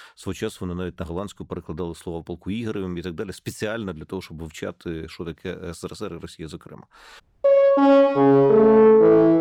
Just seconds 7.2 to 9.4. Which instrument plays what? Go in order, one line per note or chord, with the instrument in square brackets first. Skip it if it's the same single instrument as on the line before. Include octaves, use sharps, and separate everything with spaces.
[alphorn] C#5
C#4
C#3
A3
E3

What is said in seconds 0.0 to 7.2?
свого часу вони навіть на голландську перекладали слова полку Ігоревим і так далі, спеціально для того, щоб вивчати, що таке СРСР і Росія, зокрема.